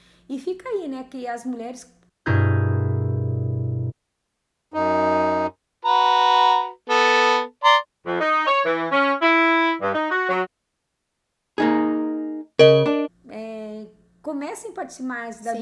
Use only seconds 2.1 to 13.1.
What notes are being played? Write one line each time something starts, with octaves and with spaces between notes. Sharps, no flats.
G2 B2 E4 G#4 A#4 G6
F#2 D#4
F#4 B4 A#5
B3 A4
D5 A#5 C6
F2
D#4
C#5
E3
C#4
E4
G2
D#4
F#4
F#3
A#3 D#4 G#4
C#3 A#4 D#5
D4